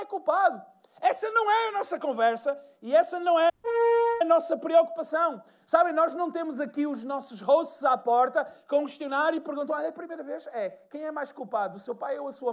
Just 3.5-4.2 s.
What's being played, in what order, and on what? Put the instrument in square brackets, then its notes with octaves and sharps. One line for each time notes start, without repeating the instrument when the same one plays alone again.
[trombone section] A#4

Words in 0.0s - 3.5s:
culpado. Essa não é a nossa conversa e essa não é